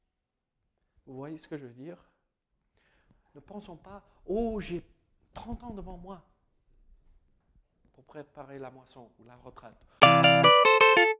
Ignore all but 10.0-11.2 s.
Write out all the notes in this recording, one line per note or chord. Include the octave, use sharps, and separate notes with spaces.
C3 E3 D5 F5
D5 F5
B4 D5
A4 C5
A4 C5
F4 A4